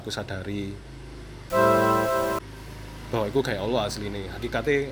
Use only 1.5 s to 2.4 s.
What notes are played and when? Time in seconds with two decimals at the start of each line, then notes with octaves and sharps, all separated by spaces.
1.52 A2 G3 C5 E5
2.08 A2 G3